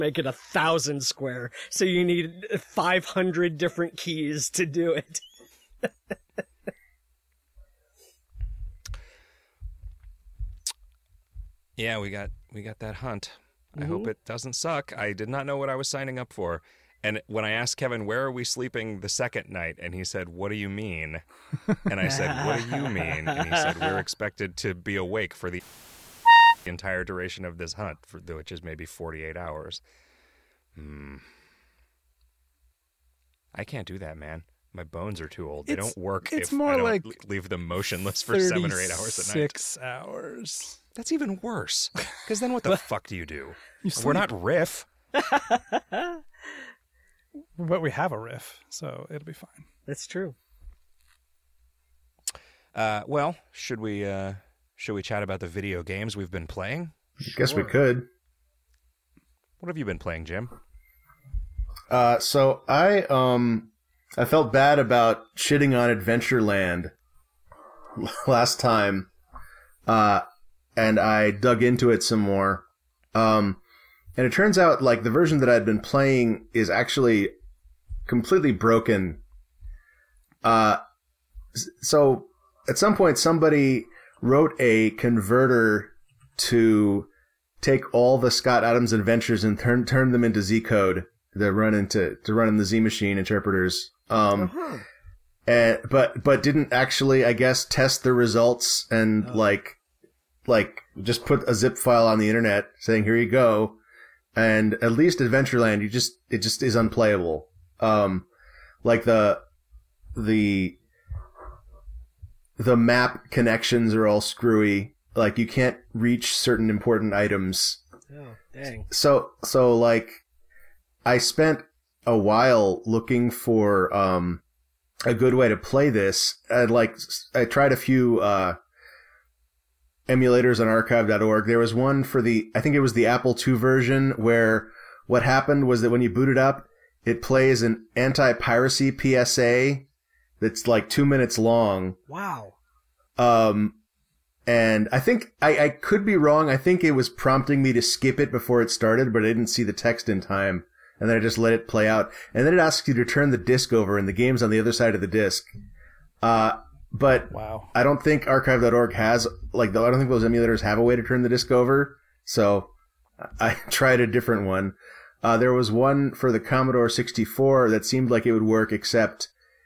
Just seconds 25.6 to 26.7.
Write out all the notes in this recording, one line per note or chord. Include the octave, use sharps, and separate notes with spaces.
A#5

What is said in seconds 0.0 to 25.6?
make it a thousand square. So you need five hundred different keys to do it. Yeah, we got we got that hunt. I hope it doesn't suck. I did not know what I was signing up for. And when I asked Kevin, where are we sleeping the second night? And he said, What do you mean? And I said, What do you mean? And he said, We're expected to be awake for the